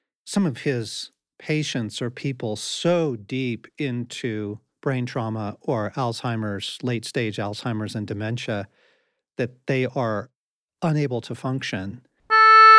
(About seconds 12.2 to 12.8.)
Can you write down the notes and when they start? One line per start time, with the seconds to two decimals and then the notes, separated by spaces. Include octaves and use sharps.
12.32 A4